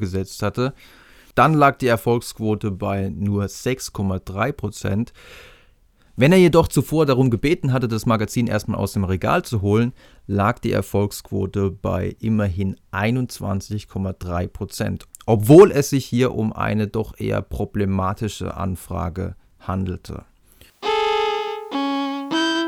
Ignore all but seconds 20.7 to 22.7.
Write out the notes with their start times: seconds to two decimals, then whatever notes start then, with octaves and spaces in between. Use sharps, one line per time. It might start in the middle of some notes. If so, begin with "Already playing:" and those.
20.83 G#4 A4
21.71 C#4
22.30 E4 G6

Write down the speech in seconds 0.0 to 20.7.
gesetzt hatte, dann lag die Erfolgsquote bei nur 6,3 Prozent. Wenn er jedoch zuvor darum gebeten hatte, das Magazin erstmal aus dem Regal zu holen, lag die Erfolgsquote bei immerhin 21,3 Prozent obwohl es sich hier um eine doch eher problematische Anfrage handelte.